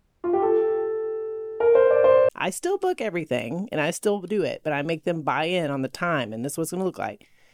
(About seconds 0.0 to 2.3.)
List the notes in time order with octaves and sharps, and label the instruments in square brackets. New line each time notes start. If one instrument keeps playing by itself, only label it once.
[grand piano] F4
G4
A4
A#4
C5
D5
C5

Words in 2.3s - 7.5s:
I still book everything and I still do it, but I make them buy in on the time and this is what it's going to look like.